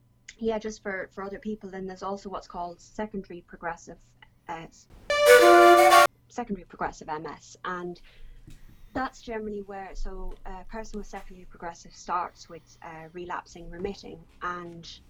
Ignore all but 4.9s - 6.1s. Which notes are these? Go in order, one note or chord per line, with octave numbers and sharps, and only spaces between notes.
D5
B4
F4
F#5
D5 F5 G5 C#6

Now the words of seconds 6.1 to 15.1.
secondary progressive MS, and that's generally where so a person with secondary progressive starts with uh, relapsing, remitting, and